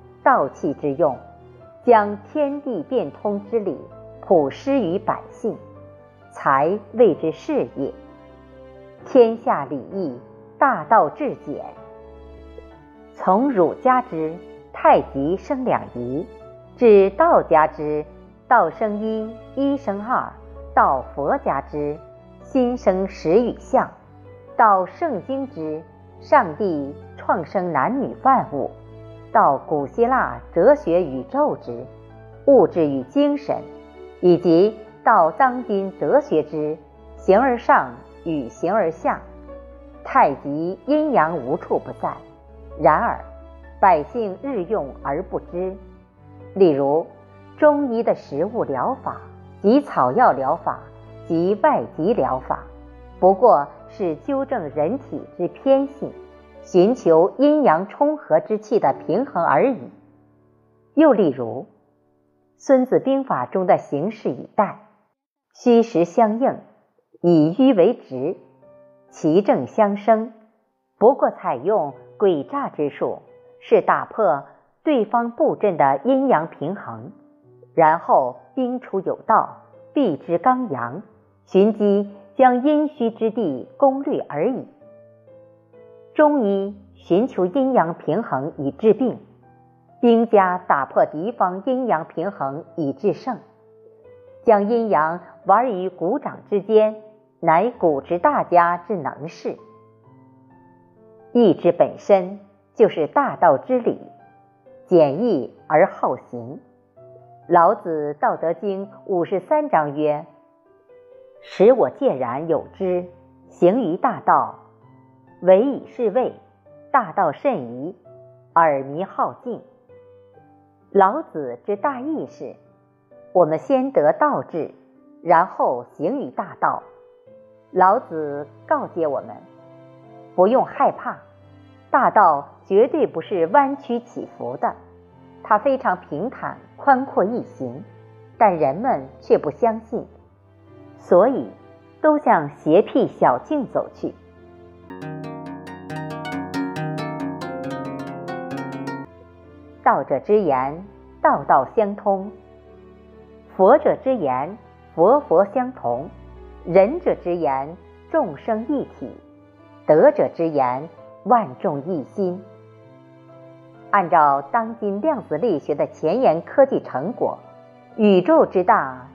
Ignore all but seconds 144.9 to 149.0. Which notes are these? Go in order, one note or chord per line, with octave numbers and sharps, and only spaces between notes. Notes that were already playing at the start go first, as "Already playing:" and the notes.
Already playing: F#2 A#5
D#3
A#3
F#2
F#2 A#5
D#3
A#5
A#3
F#5
F#2
F#2 A#4
D#3
A#3 A4
F#2
C4 F4
C#3
D#4
A3
F4
F2
C4 F#4
C#3
A#4
A3
A#4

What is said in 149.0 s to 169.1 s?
道者之言，道道相通；佛者之言，佛佛相同；仁者之言，众生一体；德者之言，万众一心。按照当今量子力学的前沿科技成果，宇宙之大。